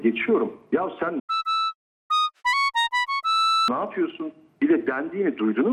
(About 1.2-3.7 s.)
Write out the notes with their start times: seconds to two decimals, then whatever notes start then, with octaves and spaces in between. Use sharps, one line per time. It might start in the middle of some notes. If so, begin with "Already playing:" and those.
1.29 E6
1.46 E6
2.10 D#6
2.45 B5
2.53 C#6
2.75 A#5
2.92 B5
3.08 C#6
3.24 E6